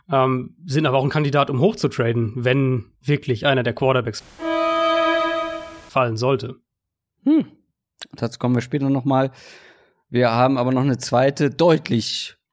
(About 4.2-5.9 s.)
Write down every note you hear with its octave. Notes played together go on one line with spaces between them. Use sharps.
E4 D#5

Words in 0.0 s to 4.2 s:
Ähm, sind aber auch ein Kandidat, um hoch zu traden, wenn wirklich einer der Quarterbacks